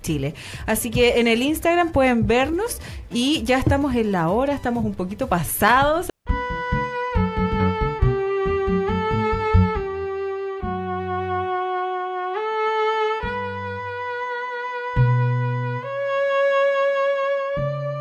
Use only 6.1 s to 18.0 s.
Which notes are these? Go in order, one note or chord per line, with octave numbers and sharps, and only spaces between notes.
C#4 B4
E3
D3
F#2 A4
F#2
G2
F#2
D3
B2 G4
E2
F#2
F#2 A4
A2
G2
F#2
E2 G4
F#2 F#4
A4
G2 B4
B2
C#5
C#3 D5